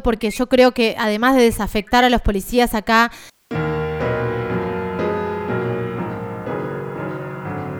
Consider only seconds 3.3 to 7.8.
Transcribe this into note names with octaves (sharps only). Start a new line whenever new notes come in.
D#2 D#3 A#3
B1 A#2 F#3 A#3 B4 D#5
F#2 F3 A#3
F#2 F3 G#3 G#4 B4
B1 A#2 F#3 A#3
A#1 G#2 F3 A#4
F#1 F#2 D#3 A#3 G#4 B4
F#1 F#2 D#3
G#1 F#2 D3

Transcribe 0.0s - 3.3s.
Porque yo creo que además de desafectar a los policías acá,